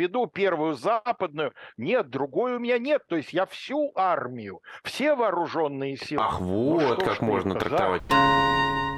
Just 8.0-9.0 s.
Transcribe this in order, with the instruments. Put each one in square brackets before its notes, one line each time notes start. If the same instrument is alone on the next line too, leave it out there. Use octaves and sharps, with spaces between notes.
[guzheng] C#3 [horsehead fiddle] A#5 [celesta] C6 F#6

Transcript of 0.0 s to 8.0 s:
виду первую западную. Нет, другой у меня нет. То есть я всю армию, все вооруженные силы. Ах, ну, вот ну, как можно трактовать